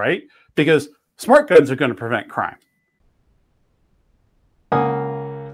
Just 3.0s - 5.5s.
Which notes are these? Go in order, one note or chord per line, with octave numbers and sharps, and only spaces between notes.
C#2 A#3 F#5 G#5 D#6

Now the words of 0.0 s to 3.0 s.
right? Because smart guns are going to prevent crime.